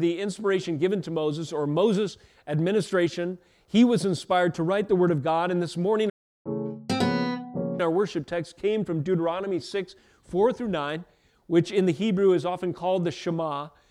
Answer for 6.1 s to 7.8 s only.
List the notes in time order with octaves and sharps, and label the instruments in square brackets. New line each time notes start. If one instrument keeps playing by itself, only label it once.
[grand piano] C#3 E3 A3
[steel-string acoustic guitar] C4
[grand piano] C#3 F3 A#3 C#4 [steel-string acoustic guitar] B3
[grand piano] C#3 F3 A#3 C#4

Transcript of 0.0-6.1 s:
the inspiration given to Moses or Moses' administration, he was inspired to write the Word of God. And this morning,